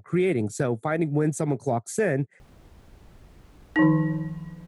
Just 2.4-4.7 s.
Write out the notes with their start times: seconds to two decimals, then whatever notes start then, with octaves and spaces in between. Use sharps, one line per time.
3.76 D#4
3.79 F3
3.82 D#3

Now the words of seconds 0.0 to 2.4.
creating. So, finding when someone clocks in